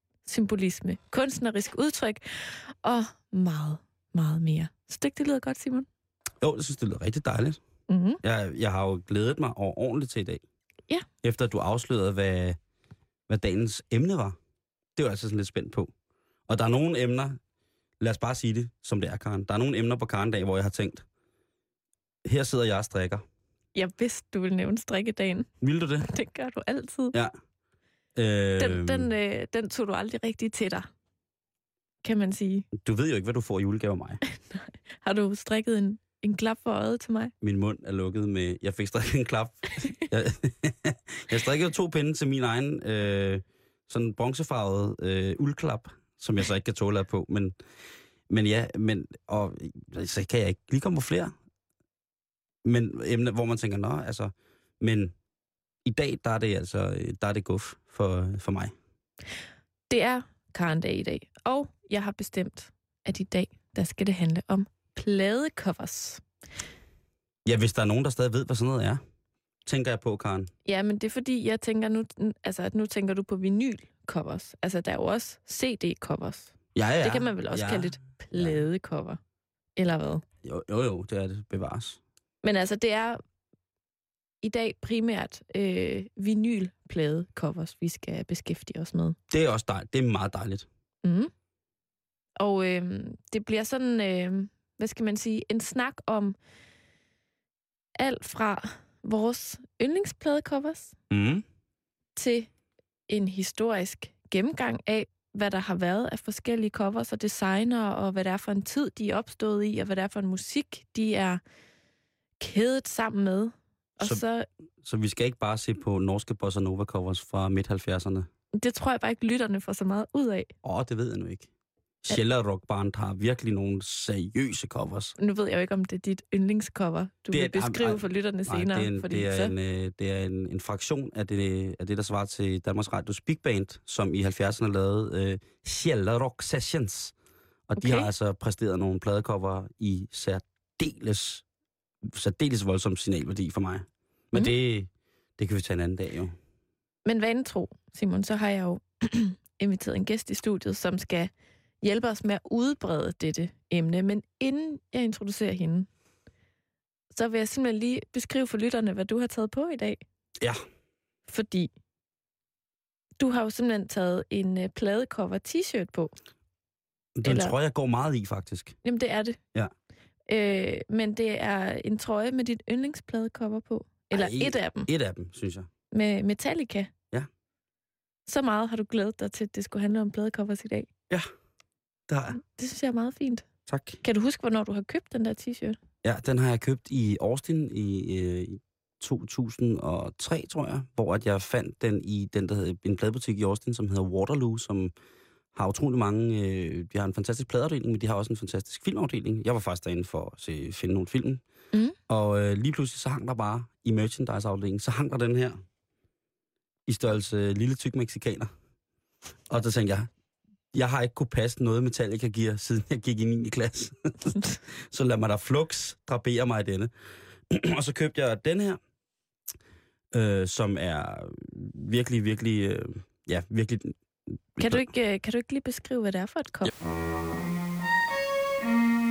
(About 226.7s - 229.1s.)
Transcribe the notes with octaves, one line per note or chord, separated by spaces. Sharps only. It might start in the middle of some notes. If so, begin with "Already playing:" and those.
E2
F3
A#5
C#5
A#3